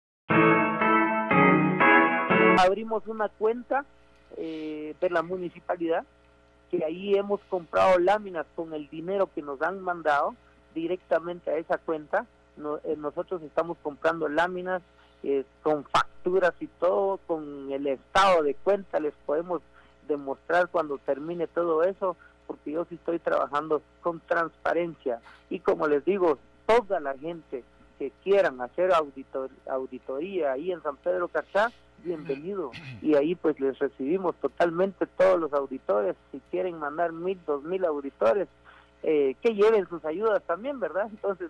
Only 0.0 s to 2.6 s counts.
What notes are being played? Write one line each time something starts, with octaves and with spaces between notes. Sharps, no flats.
E3 A3 D#4 A4 C#5
A3 E4 A4
D#3 F#3 C#4 G#4
B3 E4 G#4 C#5
F#3 A3 E4 A4 C#5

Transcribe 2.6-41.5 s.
abrimos una cuenta eh, de la municipalidad, que ahí hemos comprado láminas con el dinero que nos han mandado directamente a esa cuenta. Eh, nosotros estamos comprando láminas eh, con facturas y todo, con el estado de cuenta les podemos demostrar cuando termine todo eso, porque yo sí estoy trabajando con transparencia. Y como les digo, toda la gente que quieran hacer auditor, auditoría ahí en San Pedro Cachá, bienvenido. Y ahí pues les recibimos totalmente todos los auditores. Si quieren mandar mil, dos mil auditores, eh, que lleven sus ayudas también, ¿verdad? Entonces